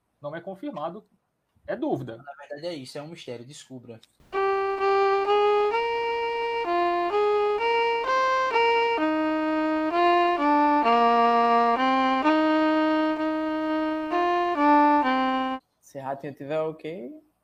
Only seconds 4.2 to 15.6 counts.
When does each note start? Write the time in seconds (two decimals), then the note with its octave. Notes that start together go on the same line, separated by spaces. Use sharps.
4.33 G4
4.80 G4
5.26 G#4
5.72 A#4
6.66 F4
7.12 G#4
7.60 A#4
8.05 C5
8.52 A#4
8.99 D#4
9.92 F4
10.38 D4
10.84 A#3
11.77 C4
12.24 D#4
13.18 D#4
14.11 F4
14.56 D4
15.03 C4